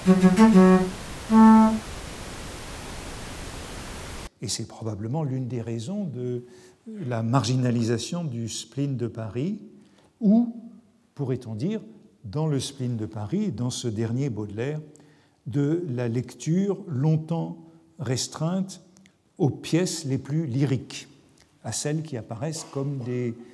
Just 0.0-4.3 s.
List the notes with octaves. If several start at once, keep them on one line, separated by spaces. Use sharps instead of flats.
F#3
F#3
A3
F#3
A3